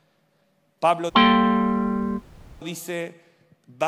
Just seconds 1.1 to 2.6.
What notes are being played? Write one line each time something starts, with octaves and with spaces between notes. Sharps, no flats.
G3 A#3 A4 G5 C6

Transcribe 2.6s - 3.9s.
dice, va